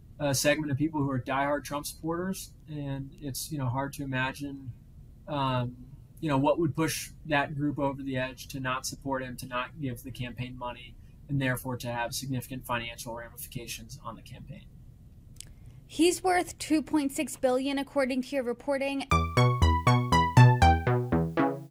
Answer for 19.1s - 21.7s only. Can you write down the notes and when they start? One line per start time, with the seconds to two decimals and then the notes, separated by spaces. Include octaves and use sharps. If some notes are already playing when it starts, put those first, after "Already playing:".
19.11 E2 D6
19.37 B2 C#6
19.62 E2 B5
19.87 B2 C#6
20.12 E2 B5
20.37 B2 A5
20.62 E2 G5
20.87 B2
21.12 E2
21.37 C#3 E3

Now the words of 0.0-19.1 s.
a segment of people who are diehard Trump supporters, and it's you know hard to imagine, um, you know, what would push that group over the edge to not support him, to not give the campaign money, and therefore to have significant financial ramifications on the campaign. He's worth 2.6 billion according to your reporting.